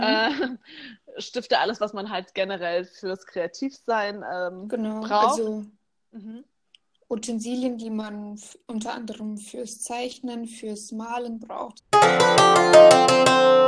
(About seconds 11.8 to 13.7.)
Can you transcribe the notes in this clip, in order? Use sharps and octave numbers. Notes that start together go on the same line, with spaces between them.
G#4
D3 F3 C4 B4
B4
G4
F4
D#4
C4
C4
C4